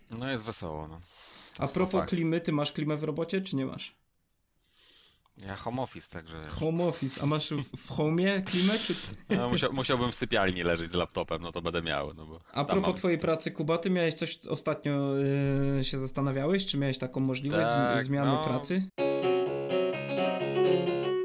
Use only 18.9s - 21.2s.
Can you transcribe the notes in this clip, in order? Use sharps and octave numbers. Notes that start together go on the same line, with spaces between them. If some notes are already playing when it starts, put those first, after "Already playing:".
C#2 C#4
C3 F#3
C#2
C3 F#3
C#2 D#4
C#4
C3 F#3
D#4
C#2 D#4
F#4
C#3 F3
F4
C#2 F4
F#4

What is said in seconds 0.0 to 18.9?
No jest wesoło, no. To A propos klimy, ty masz klimę w robocie, czy nie masz? Ja home office, także... Home office, a masz w, w homie klimę, czy... No, musiał, musiałbym w sypialni leżeć z laptopem, no to będę miał, no bo... A propos mam... twojej pracy, Kuba, ty miałeś coś ostatnio, yy, się zastanawiałeś, czy miałeś taką możliwość tak, zmiany no, pracy?